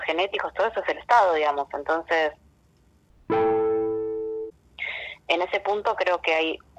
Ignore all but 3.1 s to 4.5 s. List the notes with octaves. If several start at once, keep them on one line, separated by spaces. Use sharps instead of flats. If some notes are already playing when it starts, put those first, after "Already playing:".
E4 A4 G5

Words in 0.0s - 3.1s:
Genéticos, todo eso es el Estado, digamos. Entonces,